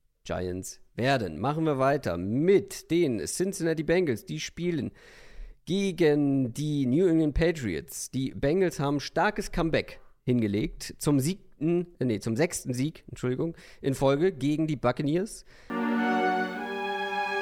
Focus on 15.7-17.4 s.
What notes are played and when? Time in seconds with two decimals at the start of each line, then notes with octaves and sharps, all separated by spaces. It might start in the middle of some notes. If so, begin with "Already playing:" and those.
Already playing: F#3 A#3 D4
15.94 F#5
16.59 G3 G#5